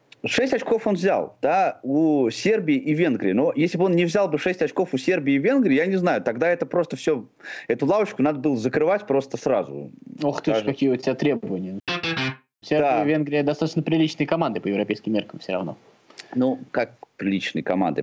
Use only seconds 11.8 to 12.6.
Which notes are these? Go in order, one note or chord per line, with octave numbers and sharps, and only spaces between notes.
F3
E3
C3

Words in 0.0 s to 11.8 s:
6 очков он взял, да, у Сербии и Венгрии. Но если бы он не взял бы 6 очков у Сербии и Венгрии, я не знаю, тогда это просто все, эту лавочку надо было закрывать просто сразу. Ох ты ж, какие у тебя требования.